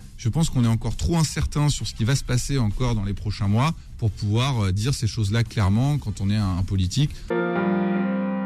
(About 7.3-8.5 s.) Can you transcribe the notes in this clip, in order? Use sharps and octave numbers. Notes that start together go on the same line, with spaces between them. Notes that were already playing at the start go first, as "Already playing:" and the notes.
Already playing: F3 A#3 A#4
G2
C4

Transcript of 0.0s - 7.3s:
Je pense qu'on est encore trop incertain sur ce qui va se passer encore dans les prochains mois pour pouvoir euh, dire ces choses-là clairement quand on est un politique